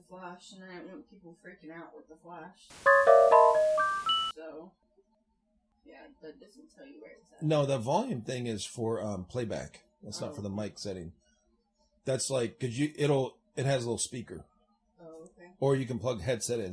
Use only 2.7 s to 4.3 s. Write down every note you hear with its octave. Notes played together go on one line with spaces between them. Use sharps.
C#5 C6 C#6 D#6 G#6 A6
A#4 C#5 D5 E5 F5 D6
A#4 D#5 E5 A5 B5 C6
D#5
D6 G6
E6 F#7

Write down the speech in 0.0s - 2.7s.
flash, and I didn't want people freaking out with the flash.